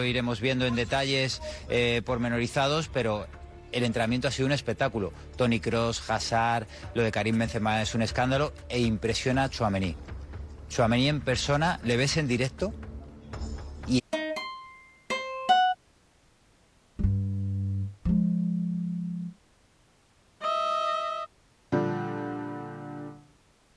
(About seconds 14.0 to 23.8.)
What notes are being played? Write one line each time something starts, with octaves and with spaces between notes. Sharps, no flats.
D#4
C6
C5
F#5
G2 G3
F3 G#3
D#5 E5
A#2 D3 F3 G3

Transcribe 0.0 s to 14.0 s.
iremos viendo en detalles eh, pormenorizados, pero el entrenamiento ha sido un espectáculo. Tony Cross, Hazard, lo de Karim Benzema es un escándalo e impresiona a Chouameni. Chouameni en persona, le ves en directo y